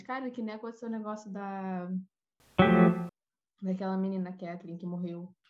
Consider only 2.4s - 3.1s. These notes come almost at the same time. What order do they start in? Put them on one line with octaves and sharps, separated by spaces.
F#3 G4 A3 F3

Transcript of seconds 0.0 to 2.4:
Cara, que nem aconteceu o negócio da,